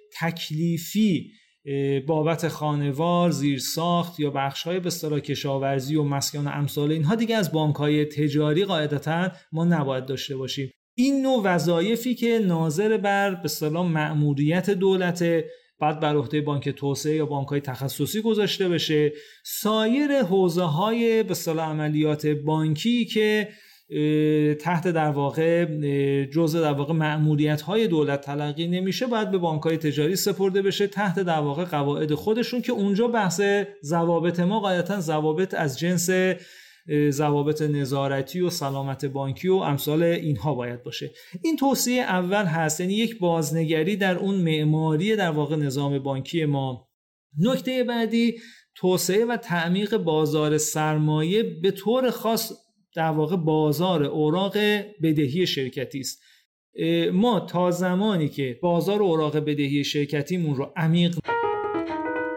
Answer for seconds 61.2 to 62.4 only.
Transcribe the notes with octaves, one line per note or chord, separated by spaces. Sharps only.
A#4
G#4
A#4
G#4
E4
D#4
B4
B4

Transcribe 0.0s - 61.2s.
تکلیفی بابت خانوار زیر ساخت یا بخش های به کشاورزی و مسکن و امثال اینها دیگه از بانک های تجاری قاعدتا ما نباید داشته باشیم. این نوع وظایفی که ناظر بر به اصطلاح مأموریت دولت بعد بر عهده بانک توسعه یا بانک های تخصصی گذاشته بشه سایر حوزه های به عملیات بانکی که تحت در واقع جزء در واقع مأموریت های دولت تلقی نمیشه باید به بانک های تجاری سپرده بشه تحت در واقع قواعد خودشون که اونجا بحث ضوابط ما قاعدتا ضوابط از جنس ضوابط نظارتی و سلامت بانکی و امثال اینها باید باشه. این توصیه اول هست یعنی یک بازنگری در اون معماری در واقع نظام بانکی ما. نکته بعدی توسعه و تعمیق بازار سرمایه به طور خاص در واقع بازار اوراق بدهی شرکتی است. ما تا زمانی که بازار اوراق بدهی شرکتیمون رو عمیق